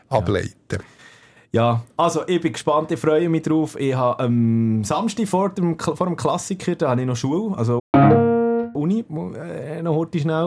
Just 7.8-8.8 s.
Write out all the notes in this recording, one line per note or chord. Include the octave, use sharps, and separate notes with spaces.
C#3
G#2
A#3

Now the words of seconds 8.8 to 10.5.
Uni, äh, noch heute schnell.